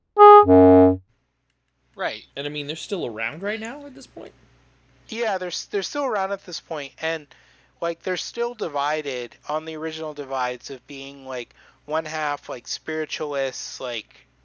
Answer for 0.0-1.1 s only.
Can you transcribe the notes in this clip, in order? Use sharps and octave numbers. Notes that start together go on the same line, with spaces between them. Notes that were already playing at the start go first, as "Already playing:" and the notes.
G#4
F#2